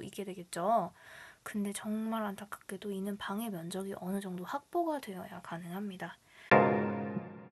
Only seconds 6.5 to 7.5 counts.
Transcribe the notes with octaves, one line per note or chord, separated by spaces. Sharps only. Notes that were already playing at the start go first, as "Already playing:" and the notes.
C#2 G#2 B2 F4 A#4 A5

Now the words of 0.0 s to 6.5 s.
있게 되겠죠. 근데 정말 안타깝게도 이는 방의 면적이 어느 정도 확보가 되어야 가능합니다.